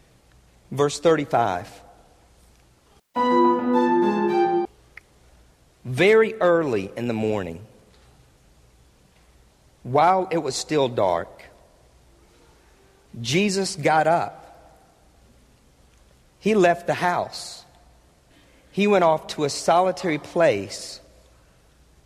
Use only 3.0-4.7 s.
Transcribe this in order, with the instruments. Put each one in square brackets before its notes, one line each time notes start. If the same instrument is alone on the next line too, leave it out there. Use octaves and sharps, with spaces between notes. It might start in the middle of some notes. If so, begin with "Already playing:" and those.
[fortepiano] B3 [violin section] B5
[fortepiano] F3
B3
B3
[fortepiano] F3 [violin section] A5
[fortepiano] F3
[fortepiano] G#3 [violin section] A5
[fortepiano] F3
[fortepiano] F3 [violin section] G5
[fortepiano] F3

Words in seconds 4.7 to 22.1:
Very early in the morning, while it was still dark, Jesus got up. He left the house. He went off to a solitary place